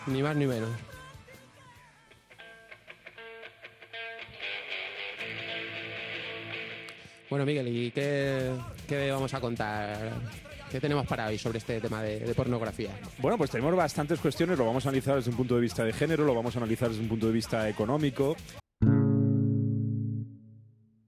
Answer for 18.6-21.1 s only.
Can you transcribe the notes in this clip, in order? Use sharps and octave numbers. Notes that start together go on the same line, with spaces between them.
A2 C#3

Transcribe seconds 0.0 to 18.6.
ni más ni menos. Bueno, Miguel, ¿y qué, vamos a contar? ¿Qué tenemos para hoy sobre este tema de, pornografía? Bueno, pues tenemos bastantes cuestiones, lo vamos a analizar desde un punto de vista de género, lo vamos a analizar desde un punto de vista económico,